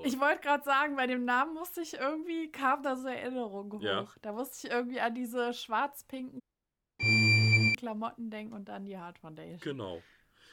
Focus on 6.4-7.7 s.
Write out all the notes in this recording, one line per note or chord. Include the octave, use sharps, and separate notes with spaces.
A2 D7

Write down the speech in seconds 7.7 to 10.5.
Klamotten denken und dann die Heart Foundation. Genau.